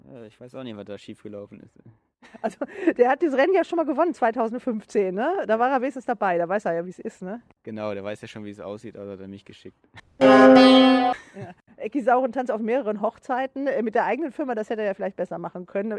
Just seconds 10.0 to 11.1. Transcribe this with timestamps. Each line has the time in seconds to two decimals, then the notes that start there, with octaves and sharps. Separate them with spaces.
10.21 C3 G#3 C4
10.55 B3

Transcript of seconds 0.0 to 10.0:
Ja, ich weiß auch nicht, was da schiefgelaufen ist. Also, der hat dieses Rennen ja schon mal gewonnen 2015, ne? Da war er wenigstens dabei, da weiß er ja, wie es ist, ne? Genau, der weiß ja schon, wie es aussieht, also hat er mich geschickt.